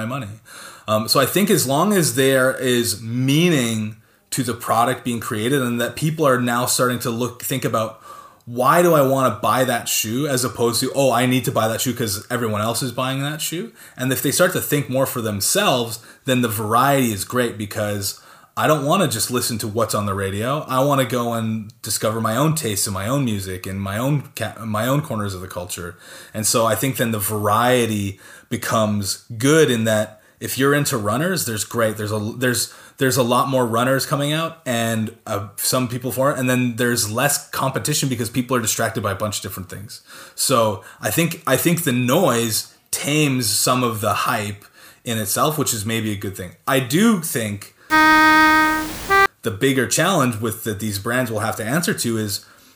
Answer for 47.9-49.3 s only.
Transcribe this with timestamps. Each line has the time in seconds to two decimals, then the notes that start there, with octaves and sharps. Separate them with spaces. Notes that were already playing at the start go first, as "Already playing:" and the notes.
Already playing: D#4
49.11 G4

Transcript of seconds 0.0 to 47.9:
money. Um, so I think as long as there is meaning to the product being created, and that people are now starting to look think about why do I want to buy that shoe as opposed to, oh, I need to buy that shoe because everyone else is buying that shoe? And if they start to think more for themselves, then the variety is great because I don't want to just listen to what's on the radio. I want to go and discover my own tastes in my own music and my own my own corners of the culture. And so I think then the variety becomes good in that if you're into runners, there's great. There's a there's there's a lot more runners coming out and uh, some people for it. And then there's less competition because people are distracted by a bunch of different things. So i think i think the noise tames some of the hype in itself which is maybe a good thing. I do think